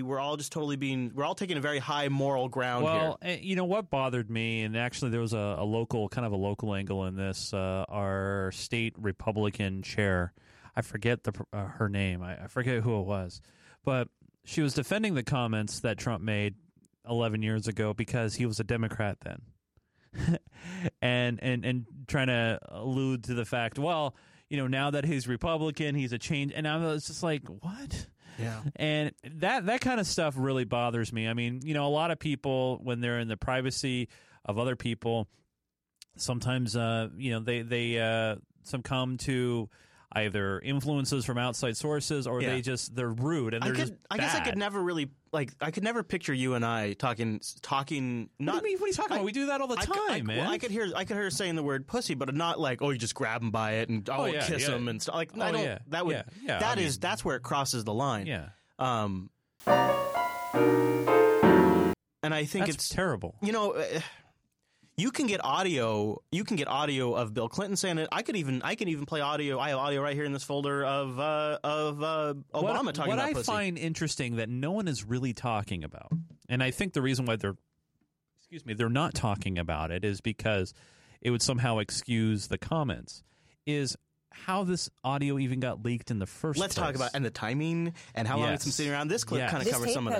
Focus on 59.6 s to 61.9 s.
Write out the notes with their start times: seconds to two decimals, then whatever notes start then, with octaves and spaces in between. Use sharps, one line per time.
59.67 C2 D5 A#5
59.88 C#5
60.14 F5 B5
60.54 B2 D4 D#4 A#4
61.07 D#4 F4 G#4 A4 C5 D#5
61.43 F2 A2 D#3 F#3 G3